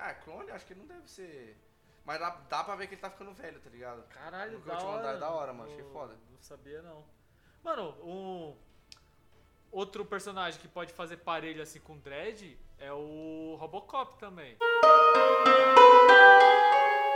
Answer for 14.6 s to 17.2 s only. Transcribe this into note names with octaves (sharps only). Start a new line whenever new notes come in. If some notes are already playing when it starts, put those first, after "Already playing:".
Already playing: A#4
D#5
C4
C4
B4
G4
G#4
C#5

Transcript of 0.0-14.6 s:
Ah, clone, acho que não deve ser. Mas dá, dá pra ver que ele tá ficando velho, tá ligado? Caralho, da te hora. mandar é da hora, mano, achei foda. Não sabia, não. Mano, um... Outro personagem que pode fazer parelho assim com o Dredd é o Robocop também.